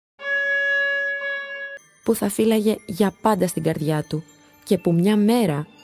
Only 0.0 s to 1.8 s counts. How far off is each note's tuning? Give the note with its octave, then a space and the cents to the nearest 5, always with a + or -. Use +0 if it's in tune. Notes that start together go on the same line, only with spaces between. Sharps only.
C#5 +20
C#5 +10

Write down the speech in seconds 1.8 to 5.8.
που θα φύλαγε για πάντα στην καρδιά του και που μια μέρα